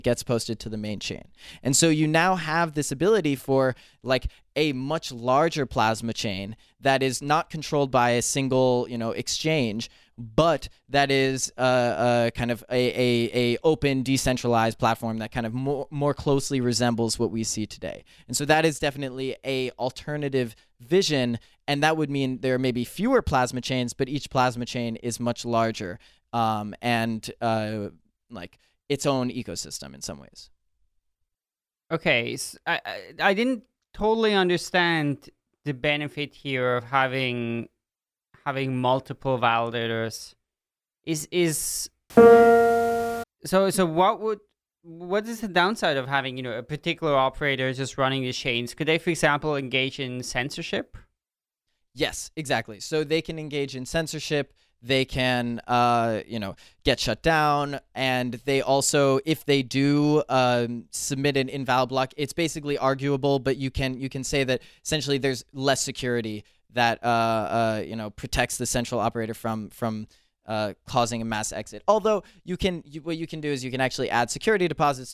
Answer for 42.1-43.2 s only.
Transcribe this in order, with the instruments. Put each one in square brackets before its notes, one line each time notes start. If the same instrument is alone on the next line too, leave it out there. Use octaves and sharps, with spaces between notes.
[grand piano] A#3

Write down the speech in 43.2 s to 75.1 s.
so so what would what is the downside of having you know a particular operator just running the chains? Could they, for example, engage in censorship? Yes, exactly. So they can engage in censorship they can uh, you know get shut down and they also if they do um, submit an invalid block it's basically arguable but you can you can say that essentially there's less security that uh, uh, you know protects the central operator from from uh, causing a mass exit. Although you can, you, what you can do is you can actually add security deposits